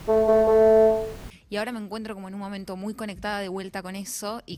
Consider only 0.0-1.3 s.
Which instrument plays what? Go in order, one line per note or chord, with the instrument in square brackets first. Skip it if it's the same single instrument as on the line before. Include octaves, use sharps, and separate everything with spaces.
[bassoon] A3
A3
A3